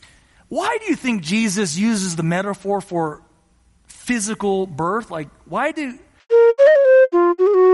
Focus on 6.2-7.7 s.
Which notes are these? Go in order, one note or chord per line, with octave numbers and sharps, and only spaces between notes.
A#4
C#5
D#5
C#5
C5
F4
F#4
G#4
F#4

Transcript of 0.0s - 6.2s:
Why do you think Jesus uses the metaphor for physical birth? Like, why do,